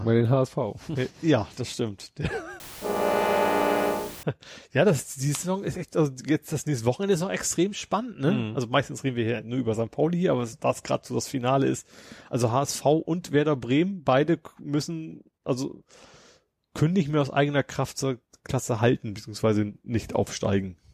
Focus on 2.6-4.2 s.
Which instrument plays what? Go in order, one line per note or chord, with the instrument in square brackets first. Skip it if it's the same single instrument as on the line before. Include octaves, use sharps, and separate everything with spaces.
[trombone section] A#1 G2 G#3 D4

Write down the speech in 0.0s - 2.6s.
mal den HSV. Ja, das stimmt.